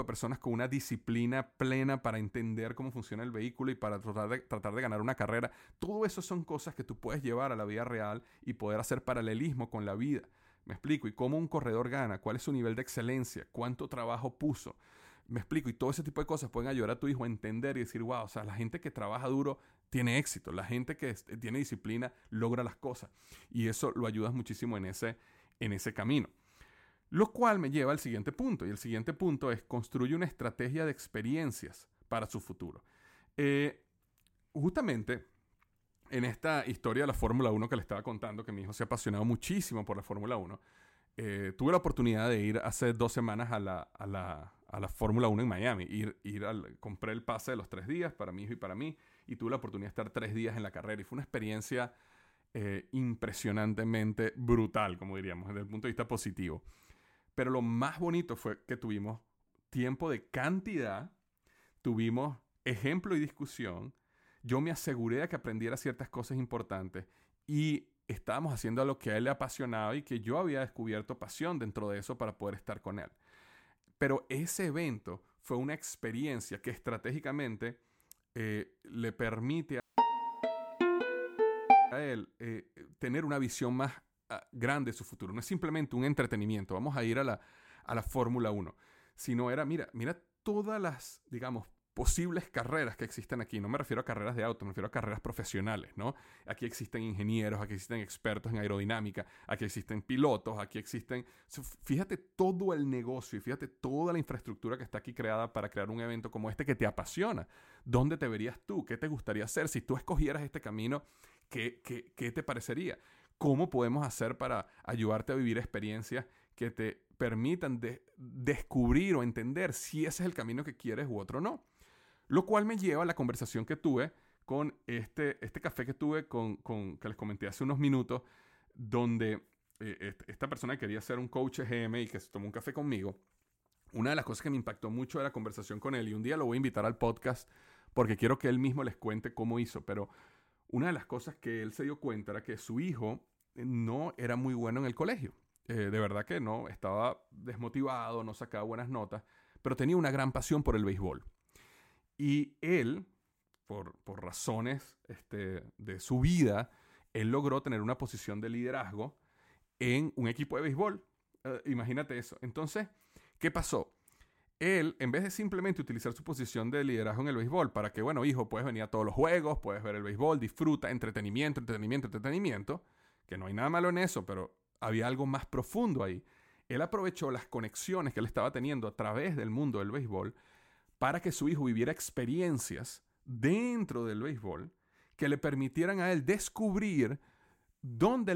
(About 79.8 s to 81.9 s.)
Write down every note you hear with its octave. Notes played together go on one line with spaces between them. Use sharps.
A#5
E5
F4
B4
A4
G5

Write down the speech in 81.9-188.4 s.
a él eh, tener una visión más ah, grande de su futuro. No es simplemente un entretenimiento, vamos a ir a la, a la Fórmula 1, sino era, mira, mira todas las, digamos, posibles carreras que existen aquí. No me refiero a carreras de auto, me refiero a carreras profesionales, ¿no? Aquí existen ingenieros, aquí existen expertos en aerodinámica, aquí existen pilotos, aquí existen... Fíjate todo el negocio y fíjate toda la infraestructura que está aquí creada para crear un evento como este que te apasiona. ¿Dónde te verías tú? ¿Qué te gustaría hacer? Si tú escogieras este camino, ¿qué, qué, qué te parecería? ¿Cómo podemos hacer para ayudarte a vivir experiencias que te permitan descubrir o entender si ese es el camino que quieres u otro no? Lo cual me lleva a la conversación que tuve con este, este café que tuve con, que les comenté hace unos minutos, donde eh, esta persona quería ser un coach GM y que se tomó un café conmigo. Una de las cosas que me impactó mucho de la conversación con él, y un día lo voy a invitar al podcast porque quiero que él mismo les cuente cómo hizo, pero una de las cosas que él se dio cuenta era que su hijo no era muy bueno en el colegio. Eh, de verdad que no, estaba desmotivado, no sacaba buenas notas, pero tenía una gran pasión por el béisbol. Y él, por, razones este, de su vida, él logró tener una posición de liderazgo en un equipo de béisbol. Eh, imagínate eso. Entonces, ¿qué pasó? Él, en vez de simplemente utilizar su posición de liderazgo en el béisbol para que, bueno, hijo, puedes venir a todos los juegos, puedes ver el béisbol, disfruta, entretenimiento, entretenimiento, entretenimiento, que no hay nada malo en eso, pero había algo más profundo ahí. Él aprovechó las conexiones que él estaba teniendo a través del mundo del béisbol para que su hijo viviera experiencias dentro del béisbol que le permitieran a él descubrir dónde